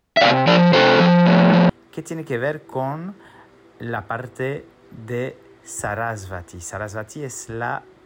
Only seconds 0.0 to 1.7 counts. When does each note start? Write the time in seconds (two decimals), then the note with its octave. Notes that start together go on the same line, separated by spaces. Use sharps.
0.17 E5
0.21 C3 D5 F5
0.47 F3 A#4 D5
0.73 C3 A4 C5
1.00 F3
1.26 A2
1.53 F3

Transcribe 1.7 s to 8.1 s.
que tiene que ver con la parte de Sarasvati. Sarasvati es la